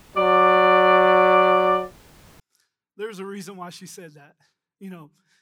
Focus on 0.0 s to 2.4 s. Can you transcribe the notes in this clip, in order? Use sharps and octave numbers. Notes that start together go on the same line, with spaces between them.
F#3 D5